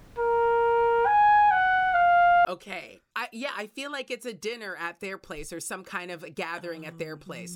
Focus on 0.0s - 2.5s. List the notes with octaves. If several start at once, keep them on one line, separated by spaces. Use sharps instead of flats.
A#4
G#5
F#5
F5